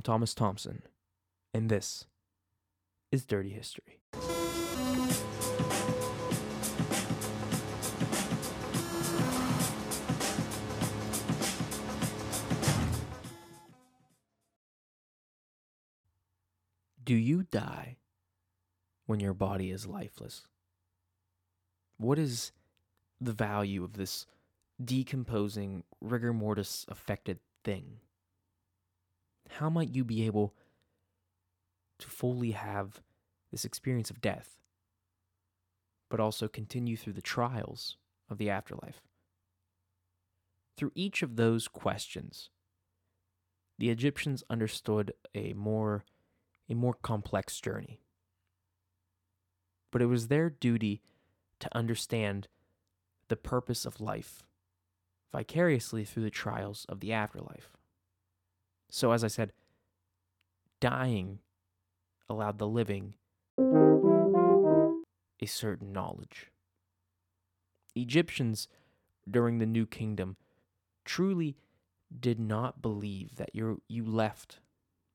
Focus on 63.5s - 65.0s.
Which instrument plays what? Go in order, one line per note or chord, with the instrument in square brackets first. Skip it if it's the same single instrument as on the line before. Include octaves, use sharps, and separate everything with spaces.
[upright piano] C4
[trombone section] D#3 D#4
[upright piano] G4
[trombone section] E3 E4 [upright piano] G3
[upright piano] G3
[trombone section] F3 F4
[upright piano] G4
[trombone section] D#3 D#4
[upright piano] E4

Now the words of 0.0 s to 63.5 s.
Thomas Thompson and this is Dirty History. Do you die when your body is lifeless? What is the value of this decomposing, rigor mortis affected thing? How might you be able to fully have this experience of death, but also continue through the trials of the afterlife. Through each of those questions, the Egyptians understood a more a more complex journey. But it was their duty to understand the purpose of life vicariously through the trials of the afterlife. So, as I said, dying allowed the living